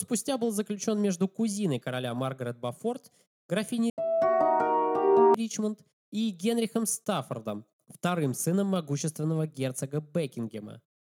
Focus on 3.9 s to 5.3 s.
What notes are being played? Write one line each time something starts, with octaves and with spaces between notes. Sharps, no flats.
E5
F#4
D#4
A#4
G4
A#3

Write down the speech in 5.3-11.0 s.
Ричмонд, и Генрихом Стаффордом, вторым сыном могущественного герцога Бекингема,